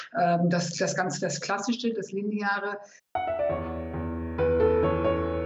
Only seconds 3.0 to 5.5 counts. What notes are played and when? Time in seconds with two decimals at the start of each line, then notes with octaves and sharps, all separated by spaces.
3.15 F#5
3.27 E5
3.39 D5
3.49 E2 C#5
3.94 E2
4.38 E2 B4
4.60 A4
4.83 E3 C#5
5.04 C#5